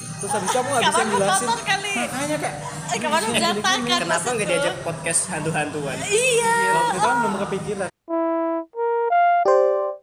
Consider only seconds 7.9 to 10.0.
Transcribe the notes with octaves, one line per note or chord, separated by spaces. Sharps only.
E4
A#4
F5
G4 C5 D5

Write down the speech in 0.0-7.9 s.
terus habis itu aku nggak bisa jelasin kotor kali. makanya kayak eh kamarnya berantakan kenapa nggak diajak podcast hantu-hantuan? Iya. Waktu itu kan belum kepikiran.